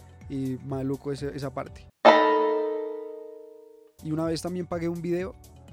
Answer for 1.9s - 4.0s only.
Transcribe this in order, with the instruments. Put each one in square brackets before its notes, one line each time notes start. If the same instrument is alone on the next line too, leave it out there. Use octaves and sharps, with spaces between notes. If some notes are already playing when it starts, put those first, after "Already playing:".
[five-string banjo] D#4 A4 A#4 F5 B5